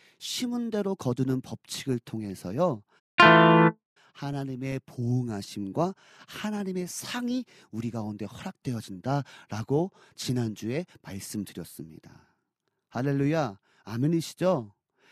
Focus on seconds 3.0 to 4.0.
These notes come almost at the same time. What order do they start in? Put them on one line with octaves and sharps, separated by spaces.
F4 A3 E3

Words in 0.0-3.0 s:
심은 대로 거두는 법칙을 통해서요,